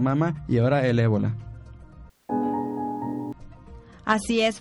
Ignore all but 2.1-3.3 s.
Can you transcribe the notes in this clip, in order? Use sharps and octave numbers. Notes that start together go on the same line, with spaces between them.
B2 G#3 B3 D4 G#5
G#5
A#5
G#5
B2 G#3 B3 D4 A#5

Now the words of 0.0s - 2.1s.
mama y ahora el ébola.